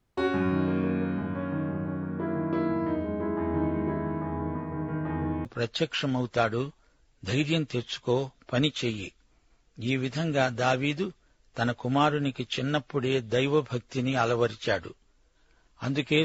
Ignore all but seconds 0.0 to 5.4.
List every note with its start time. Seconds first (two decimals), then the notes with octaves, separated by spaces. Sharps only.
0.17 C#4 F#4
0.34 F#2
0.51 D#3
0.68 A#3
0.84 A#3
1.01 A#3
1.18 F#2
1.35 C#4
1.52 D#3
1.69 F#2
1.86 C#4
2.02 A#3
2.19 A#3 E4
2.35 D#3
2.53 A#3 E4
2.69 F#2
2.86 E2 D#4
3.04 G#3
3.20 G#3 E4
3.37 E2
3.53 D#3 D#4
3.71 G#3
3.87 D#3 E4
4.05 D#3
4.21 E2
4.38 D#3
4.55 E2
4.72 D#3
4.88 D#3
5.05 E2
5.22 D#3